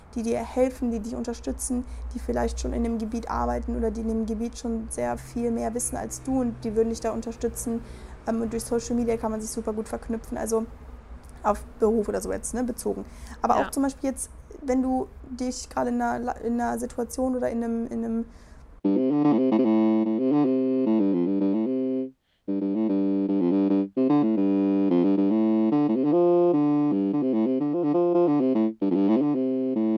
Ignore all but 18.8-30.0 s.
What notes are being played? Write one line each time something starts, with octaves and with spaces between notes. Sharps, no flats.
G2
C3
D3
D3
A2
C3
A2
C3
A2
A2
C3
D3
C3
A2
G2
F2
G2
G2
A2
C3
G2
G2
A2
G2
G2
F2
G2
G2
C3
D3
A2
G2
F2
G2
G2
A2
D3
A2
C3
D3
F3
D3
G2
D3
C3
A2
C3
D3
F3
D3
F3
F3
D3
C3
A2
G2
F2
G2
A2
C3
D3
C3
A2